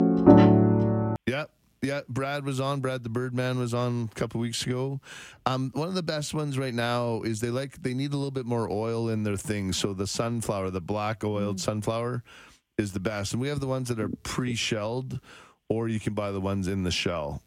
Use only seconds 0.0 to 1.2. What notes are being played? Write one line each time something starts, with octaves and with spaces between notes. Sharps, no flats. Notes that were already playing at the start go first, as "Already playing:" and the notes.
Already playing: F3 A3 C#4 F#4
A2 F#3 A3 D4 F#4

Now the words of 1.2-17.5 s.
Yeah. Yeah, Brad was on. Brad the Birdman was on a couple weeks ago. Um, one of the best ones right now is they like they need a little bit more oil in their things. So the sunflower, the black oiled sunflower, is the best. And we have the ones that are pre-shelled, or you can buy the ones in the shell.